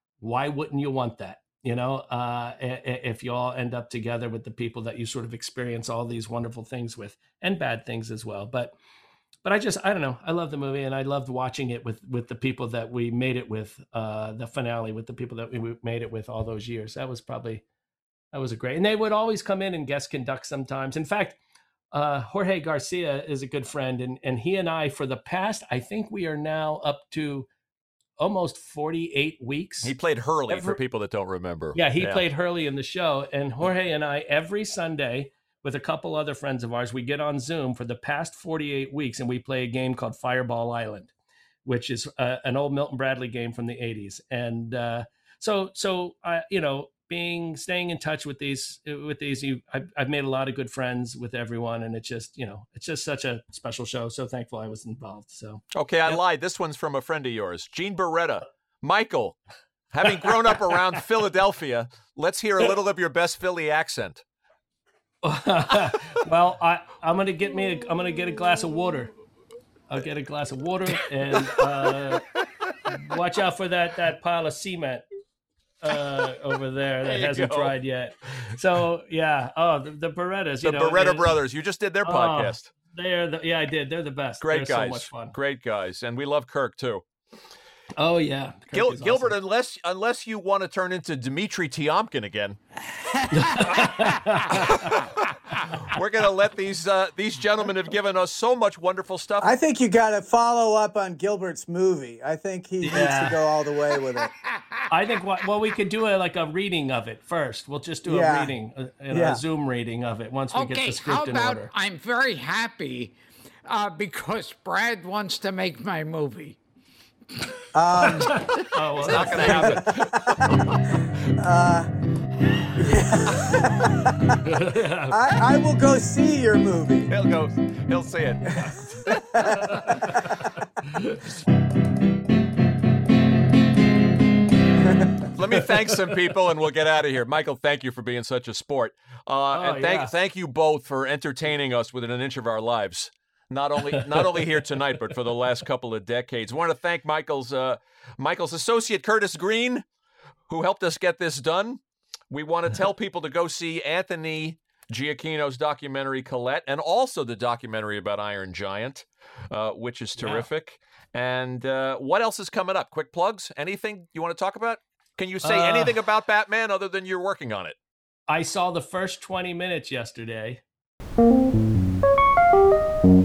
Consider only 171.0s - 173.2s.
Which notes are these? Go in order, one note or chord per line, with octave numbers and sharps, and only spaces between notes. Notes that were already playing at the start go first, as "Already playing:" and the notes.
A#3
C4
A2
F#2
C#5
C#6
F5
G4
D#5
F#2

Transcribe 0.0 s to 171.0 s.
why wouldn't you want that? You know, uh, if you all end up together with the people that you sort of experience all these wonderful things with, and bad things as well. But but I just I don't know. I love the movie, and I loved watching it with with the people that we made it with. Uh, the finale with the people that we made it with all those years. That was probably that was a great. And they would always come in and guest conduct sometimes. In fact, uh, Jorge Garcia is a good friend, and and he and I for the past I think we are now up to almost forty eight weeks. He played Hurley for people that don't remember. yeah, he played Hurley in the show, and Jorge and I every Sunday with a couple other friends of ours, we get on Zoom for the past 48 weeks, and we play a game called Fireball Island, which is uh, an old Milton Bradley game from the 80s. And uh, so, so uh, you know, being staying in touch with these with these, you, I've, I've made a lot of good friends with everyone, and it's just you know, it's just such a special show. So thankful I was involved. So Okay, I lied. This one's from a friend of yours, Gene Beretta. Michael, having grown up around Philadelphia, let's hear a little of your best Philly accent. well, I I'm gonna get me a, I'm gonna get a glass of water. I'll get a glass of water and uh, watch out for that that pile of cement uh, over there that There hasn't go. dried yet. So yeah, oh the, the Berettas, The you know, Beretta they- brothers. You just did their Oh, podcast. They're the, yeah, I did. They're the best. Great They're guys. So much fun. Great guys. And we love Kirk too. Oh yeah, Gil- Gilbert, awesome. unless unless you want to turn into Dimitri Tiomkin again, we're gonna let these uh, these gentlemen have given us so much wonderful stuff. I think you got to follow up on Gilbert's movie. I think he needs to go all the way with it. I think what well we could do a, like a reading of it first. We'll just do Yeah. a reading, a, a Yeah. Zoom reading of it once we get the script how in about order. I'm very happy uh, because Brad wants to make my movie. Um, oh, well, Not going to happen. I, I will go see your movie. He'll go. He'll see it. Let me thank some people and we'll get out of here. Michael, thank you for being such a sport. Uh, and thank yeah. thank you both for entertaining us within an inch of our lives. Not only not only here tonight, but for the last couple of decades. want to thank Michael's uh, Michael's associate Curtis Green, who helped us get this done. We want to tell people to go see Anthony Giacchino's documentary Colette, and also the documentary about Iron Giant, uh, which is terrific. And uh, what else is coming up? Quick plugs? Anything you want to talk about? Can you say Uh, anything about Batman other than you're working on it? I saw the first 20 minutes yesterday,